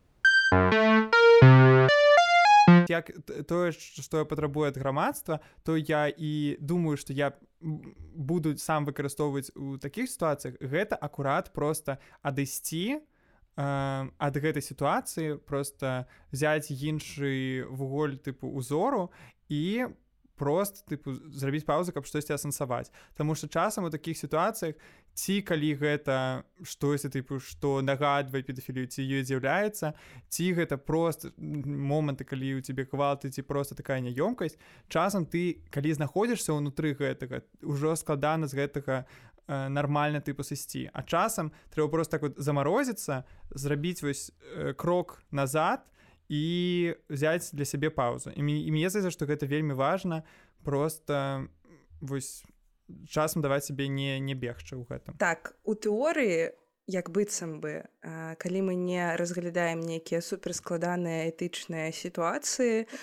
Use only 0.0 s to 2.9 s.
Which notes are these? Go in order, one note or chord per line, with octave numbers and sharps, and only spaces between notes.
G6
F#2
A3
A#4
C3
D5
F5
G#5
F3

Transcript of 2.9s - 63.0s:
як тое што я патрабую ад грамадства то я і думаю что я буду сам выкарыстоўваць у такіх сітуацыях гэта акурат просто адысці ад гэтай сітуацыі просто взять іншы вуголь тыпу узору і просто тыпу зрабіць паузу каб штосьці асэнсаваць. Таму что часам у такіх сітуацыях ці калі гэта штосьці тыпу што нагадвае педафілію ці ёй з'яўляецца ці гэта просто моманты калі у тебе квалты ці просто такая няёмкасць часам ты калі знаходзішся ўнутры гэтага ўжо складана з гэтага Э, нармальна тыпу сысці а часам трэба просто так вот замарозіцца зрабіць вось э, крок назад і взять для сябе паузу. І мне здаецца што гэта вельмі важна просто вось часам даваць сябе не не бегчы ў гэтым. Так у тэорыі як быццам бы калі мы не разглядаем нейкія суперскладаныя этычныя сітуацыі